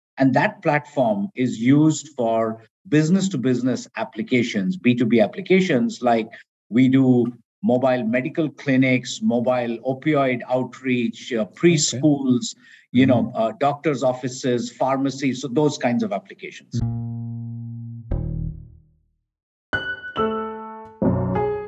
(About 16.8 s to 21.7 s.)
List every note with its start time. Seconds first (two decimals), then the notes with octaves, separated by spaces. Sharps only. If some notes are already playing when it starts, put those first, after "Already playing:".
16.82 A#2
18.11 D#1
19.73 F#6
20.16 A3 E6 F#7
21.02 B1 F#2
21.35 G#4